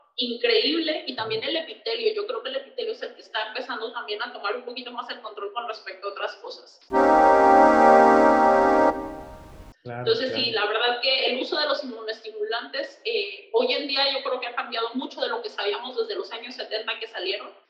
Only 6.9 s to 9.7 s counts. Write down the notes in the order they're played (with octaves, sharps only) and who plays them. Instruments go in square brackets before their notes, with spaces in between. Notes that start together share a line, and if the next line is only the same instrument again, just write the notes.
[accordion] A#3 C4 C#4 D#4 G4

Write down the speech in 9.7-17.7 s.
Entonces, sí, la verdad que el uso de los inmunoestimulantes eh, hoy en día yo creo que ha cambiado mucho de lo que sabíamos desde los años 70 que salieron.